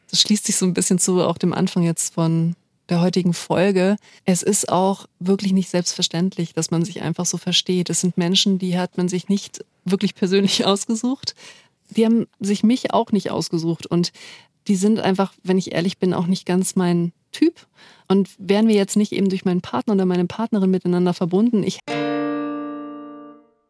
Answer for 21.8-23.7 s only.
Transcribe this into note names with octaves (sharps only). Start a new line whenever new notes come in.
D3 A#3 D4